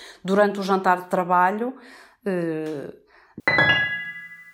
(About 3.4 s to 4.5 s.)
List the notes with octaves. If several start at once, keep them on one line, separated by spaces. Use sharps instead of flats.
B6
G#6
F7